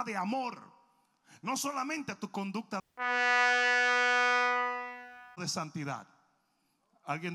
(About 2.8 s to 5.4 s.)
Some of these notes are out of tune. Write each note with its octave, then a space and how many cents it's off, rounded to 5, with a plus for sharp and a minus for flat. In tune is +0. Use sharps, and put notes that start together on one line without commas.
B3 -5